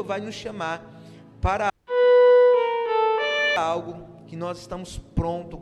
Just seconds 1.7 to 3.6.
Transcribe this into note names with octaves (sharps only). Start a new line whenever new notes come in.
B4
A#4
A4
D5